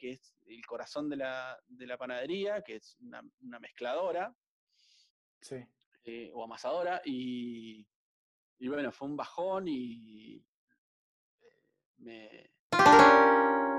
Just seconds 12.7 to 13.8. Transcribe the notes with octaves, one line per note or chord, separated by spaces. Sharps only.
F4
G4
D4
A#4
C#4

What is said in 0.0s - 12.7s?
que es el corazón de la, panadería, que es una, mezcladora eh, o amasadora, y, y bueno, fue un bajón y eh, me,